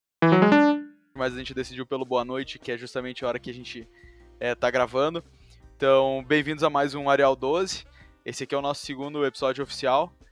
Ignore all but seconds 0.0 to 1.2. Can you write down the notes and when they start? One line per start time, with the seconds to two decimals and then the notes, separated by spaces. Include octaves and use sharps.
0.22 E3
0.32 F#3
0.42 G#3
0.52 D4